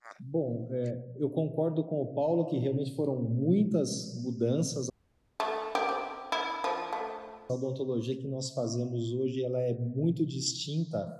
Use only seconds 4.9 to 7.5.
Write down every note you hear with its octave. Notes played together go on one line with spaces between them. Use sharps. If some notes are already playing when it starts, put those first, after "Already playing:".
A3
G4
C4
E4
F3
A3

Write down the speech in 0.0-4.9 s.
Bom, é, eu concordo com o Paulo que realmente foram muitas mudanças.